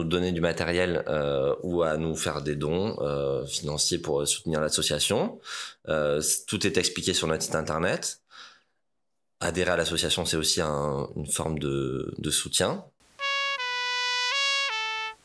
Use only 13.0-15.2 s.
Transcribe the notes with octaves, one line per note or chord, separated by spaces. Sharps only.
C#5
B4
C#5
A4